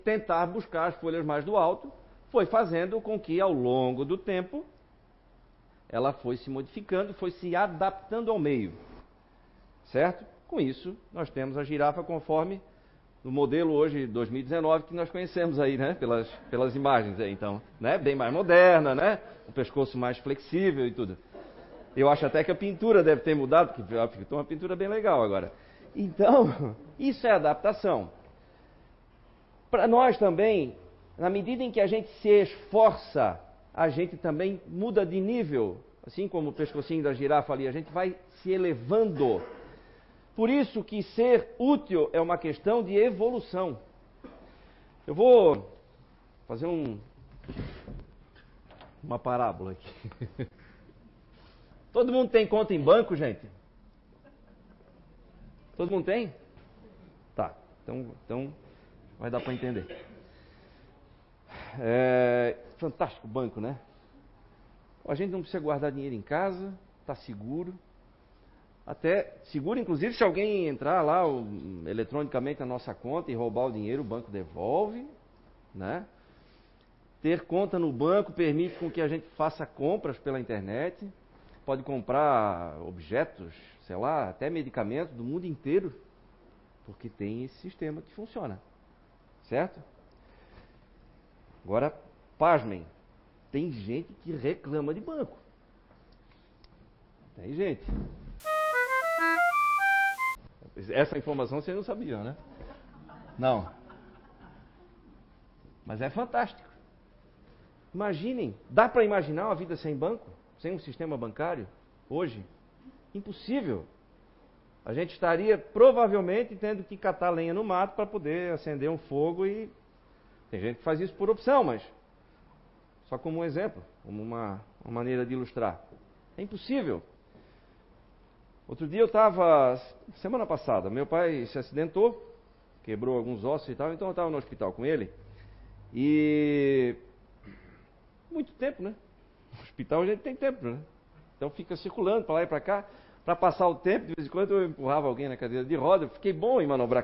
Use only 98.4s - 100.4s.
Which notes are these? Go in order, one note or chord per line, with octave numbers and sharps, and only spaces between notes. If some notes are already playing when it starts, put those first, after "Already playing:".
D#5
B4
C5
E5
E4
F5
D6
G5
C6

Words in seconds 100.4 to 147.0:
Essa informação vocês não sabiam, né? Não. Mas é fantástico. Imaginem, dá para imaginar uma vida sem banco? Sem um sistema bancário? Hoje? Impossível. A gente estaria provavelmente tendo que catar lenha no mato para poder acender um fogo e. Tem gente que faz isso por opção, mas. Só como um exemplo, como uma, uma maneira de ilustrar. É impossível. Outro dia eu estava, semana passada, meu pai se acidentou, quebrou alguns ossos e tal, então eu estava no hospital com ele. E. Muito tempo, né? No hospital a gente tem tempo, né? Então fica circulando para lá e para cá. Para passar o tempo, de vez em quando eu empurrava alguém na cadeira de roda. Fiquei bom em manobrar